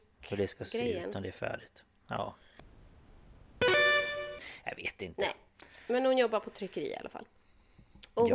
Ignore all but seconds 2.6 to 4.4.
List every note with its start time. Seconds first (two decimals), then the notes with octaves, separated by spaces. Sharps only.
3.62 B4
3.68 F#4
3.74 D5